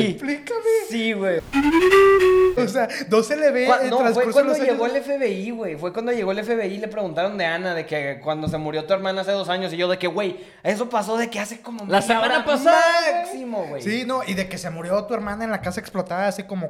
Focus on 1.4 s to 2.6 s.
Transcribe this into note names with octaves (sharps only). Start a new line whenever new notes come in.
C#4
D4
E4
F#4
G4
F#4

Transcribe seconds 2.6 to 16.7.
O sea, no se le ve el no, fue de cuando años. llegó el FBI, güey. Fue cuando llegó el FBI y le preguntaron de Ana, de que cuando se murió tu hermana hace dos años. Y yo, de que, güey, eso pasó de que hace como. La semana pasada, Máximo, güey. Sí, no, y de que se murió tu hermana en la casa explotada hace como